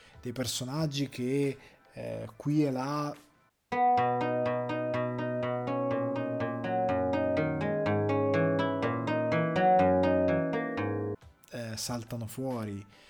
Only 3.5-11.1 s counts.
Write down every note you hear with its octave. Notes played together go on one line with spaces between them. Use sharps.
B3
B2
D#4
B2
D#4
B2
D#4
B2
C#4
A#2
D#4
A#2
F#3
F#2
D#4
D#3
G#3
G#2
C#4
E3
E4
A#2
D#4
E3
F#3
F#2
D#4
E3
A#3
G#2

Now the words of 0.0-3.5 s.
dei personaggi che eh, qui e là